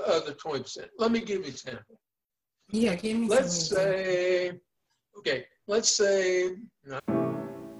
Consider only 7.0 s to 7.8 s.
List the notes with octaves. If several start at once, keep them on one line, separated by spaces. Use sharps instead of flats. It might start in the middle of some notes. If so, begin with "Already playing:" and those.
C3 E3 A3 C#4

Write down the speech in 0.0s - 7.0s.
other 20%. Let me give you an example. Yeah, give me Let's say, okay, let's say, I